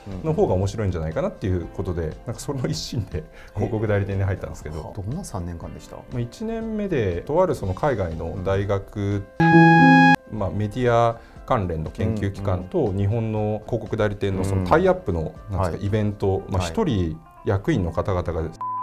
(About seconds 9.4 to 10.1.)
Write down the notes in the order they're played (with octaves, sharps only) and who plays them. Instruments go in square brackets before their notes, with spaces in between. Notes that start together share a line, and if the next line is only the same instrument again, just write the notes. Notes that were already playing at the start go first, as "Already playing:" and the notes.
Already playing: [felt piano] E3 [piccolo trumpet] G#5
[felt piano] E3
C4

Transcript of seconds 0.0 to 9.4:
の方が面白いんじゃないかなっていうことでなんかその一心で広告代理店に入ったんですけどどんな3年間でした1年目でとあるその海外の大学、